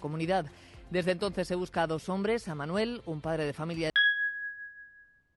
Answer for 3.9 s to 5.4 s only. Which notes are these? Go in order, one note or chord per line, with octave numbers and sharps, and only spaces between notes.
G#6